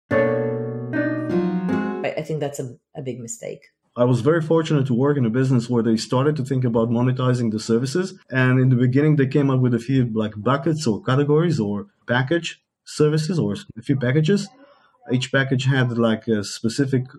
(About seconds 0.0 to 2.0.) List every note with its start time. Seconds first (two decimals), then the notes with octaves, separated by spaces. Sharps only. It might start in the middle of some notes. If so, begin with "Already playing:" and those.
0.11 B2 A#3 D4 A4 C#5
0.93 D4 D#4
1.29 F3 F#3 F4
1.69 G#3 C4 F#4